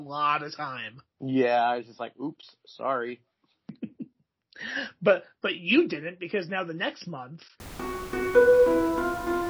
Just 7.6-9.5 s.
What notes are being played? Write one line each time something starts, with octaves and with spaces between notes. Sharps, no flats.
F#4
F#4
B4
E4
F4
F4